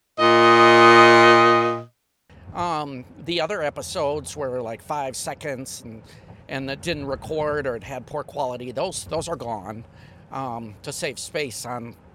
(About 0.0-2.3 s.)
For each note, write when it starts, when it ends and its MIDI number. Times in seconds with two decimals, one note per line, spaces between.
0.19 1.82 46
0.19 1.82 75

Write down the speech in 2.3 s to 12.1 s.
Um, the other episodes were like five seconds and, and it didn't record or it had poor quality. Those, those are gone um, to save space on,